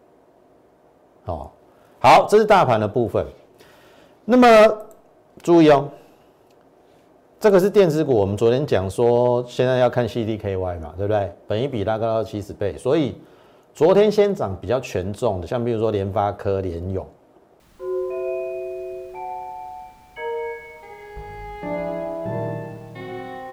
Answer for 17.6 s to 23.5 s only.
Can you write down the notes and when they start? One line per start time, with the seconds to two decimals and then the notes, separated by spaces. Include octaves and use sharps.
17.79 F#4 C5
18.09 F#4 C5 E5 D#7
19.14 F#5 A5 D7
20.16 A#4 D#5 A#5 G#6 C#7 F#7
20.83 G#4
21.16 G#1
21.63 F3 D4 E4
22.25 A#2 D#3 F#3 G3 A5
22.95 C4 F#4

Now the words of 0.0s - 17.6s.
有。哦，好，这是大盘的部分。那么注意哦，这个是电子股。我们昨天讲说，现在要看 CDKY 嘛，对不对？本一比大概到七十倍，所以昨天先涨比较权重的，像比如说联发科、联勇。